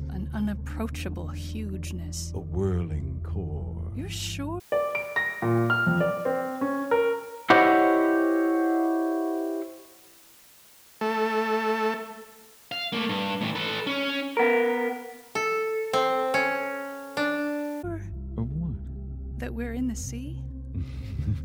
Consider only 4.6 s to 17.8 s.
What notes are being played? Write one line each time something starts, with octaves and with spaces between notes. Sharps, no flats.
D5
D7
A#6
A#2
F6
F2
D5
C4
C#4
A#4
E4 G4 C5 C#5 D#5 F#5
A3
F5
A3 A#3
G2
A2 E3
A4 B4
C#4
B3 A#4
A4
C4
C#4
D4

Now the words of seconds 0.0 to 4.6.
an unapproachable hugeness. A whirling core. You're sure Of what?